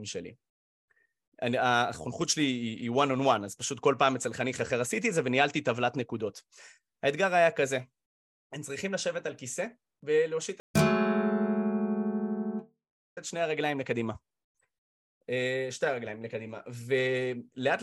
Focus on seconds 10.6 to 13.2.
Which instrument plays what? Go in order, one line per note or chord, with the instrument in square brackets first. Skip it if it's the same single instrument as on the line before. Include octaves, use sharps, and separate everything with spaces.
[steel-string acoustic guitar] F#3 G#3 A3